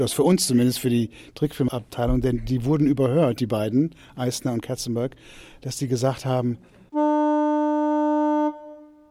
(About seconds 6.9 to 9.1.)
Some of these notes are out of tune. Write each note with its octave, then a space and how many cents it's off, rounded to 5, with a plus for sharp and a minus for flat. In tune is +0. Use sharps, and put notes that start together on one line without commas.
D4 +40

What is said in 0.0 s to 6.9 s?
aus, für uns zumindest, für die Trickfilmabteilung, denn die wurden überhört, die beiden, Eisner und Katzenberg, dass die gesagt haben,